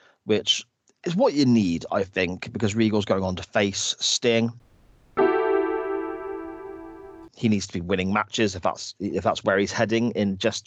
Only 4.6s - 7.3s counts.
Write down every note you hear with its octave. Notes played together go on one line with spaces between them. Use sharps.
E4 F#4 G4 A4